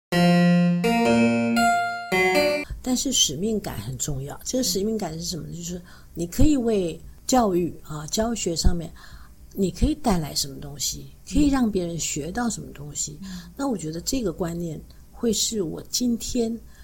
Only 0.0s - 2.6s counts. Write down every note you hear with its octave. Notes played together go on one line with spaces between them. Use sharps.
F3
A#3
A#2
F5
F#3
D4